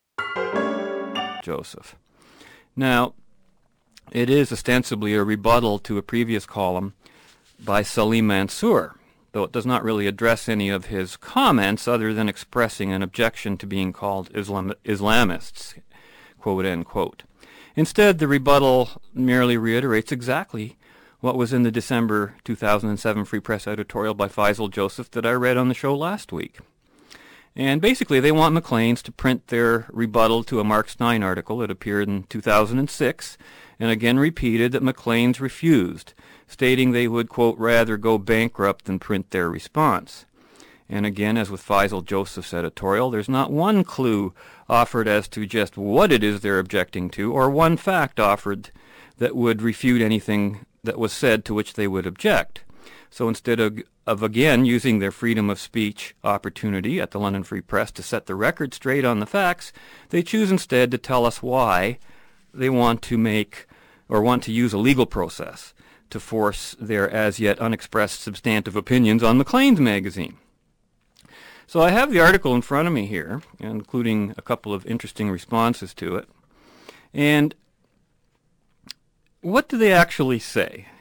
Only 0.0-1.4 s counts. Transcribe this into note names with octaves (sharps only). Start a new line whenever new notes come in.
C#6 F6 B6
F#3 G#4 A#4 C5
G3 A3 C#4 D4 C#5
F#5 D6 A6 F7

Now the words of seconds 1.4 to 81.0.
Joseph. Now, it is ostensibly a rebuttal to a previous column by Salim Mansur, though it does not really address any of his comments other than expressing an objection to being called Islam- Islamists, quote. Instead, the rebuttal merely reiterates exactly what was in the December 2007 Free Press editorial by Faisal Joseph that I read on the show last week. And basically, they want Maclean's to print their rebuttal to a Mark Steyn article that appeared in 2006 and again repeated that Maclean's refused, stating they would, quote, rather go bankrupt than print their response. And again, as with Faisal Joseph's editorial, there's not one clue offered as to just what it is they're objecting to, or one fact offered that would refute anything that was said to which they would object. So instead of, of again using their freedom of speech opportunity at the London Free Press to set the record straight on the facts, they choose instead to tell us why they want to make or want to use a legal process to force their as yet unexpressed substantive opinions on Maclean's magazine. So I have the article in front of me here, including a couple of interesting responses to it. And what do they actually say?